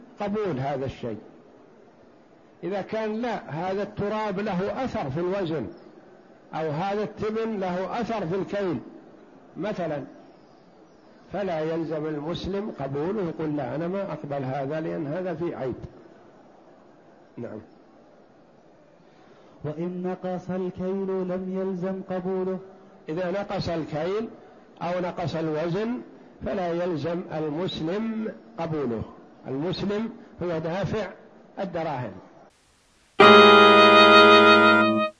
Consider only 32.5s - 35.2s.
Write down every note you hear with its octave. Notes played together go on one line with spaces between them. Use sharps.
A2 G#3 G4 G#4 A#4 B4 D#5 F5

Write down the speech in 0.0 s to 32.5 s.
قبول هذا الشيء. إذا كان لا هذا التراب له أثر في الوزن أو هذا التبن له أثر في الكيل. مثلا فلا يلزم المسلم قبوله يقول لا أنا ما أقبل هذا لأن هذا في عيب. نعم. وإن نقص الكيل لم يلزم قبوله. إذا نقص الكيل أو نقص الوزن فلا يلزم المسلم قبوله. المسلم هو دافع الدراهم